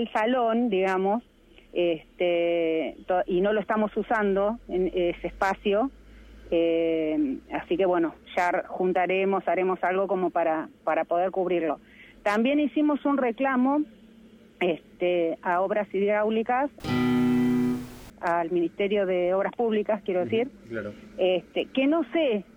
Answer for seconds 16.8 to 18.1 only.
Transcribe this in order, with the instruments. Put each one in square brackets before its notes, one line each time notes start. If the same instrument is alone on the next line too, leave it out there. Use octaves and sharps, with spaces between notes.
[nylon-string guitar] B2 D#3